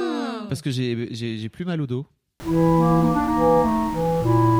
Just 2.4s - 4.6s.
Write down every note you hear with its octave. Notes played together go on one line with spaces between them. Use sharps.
E3 E4
A#3
E4
A#3 D#4
D4
D#4
E3
A3
E3
A#2 E4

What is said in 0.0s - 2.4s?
parce que j'ai plus mal au dos.